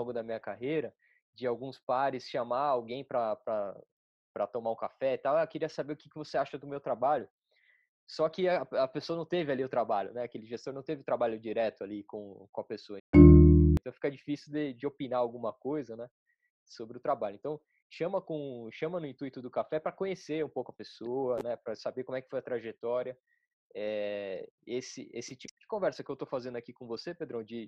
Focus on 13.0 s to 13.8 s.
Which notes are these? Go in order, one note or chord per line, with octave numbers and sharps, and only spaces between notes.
D#2 D#3 G3 D4 F4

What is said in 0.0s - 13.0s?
longo da minha carreira, de alguns pares chamar alguém para tomar um café e tal. Eu queria saber o que, que você acha do meu trabalho. Só que a, a, pessoa não teve ali o trabalho, né? Aquele gestor não teve trabalho direto ali com, com a pessoa.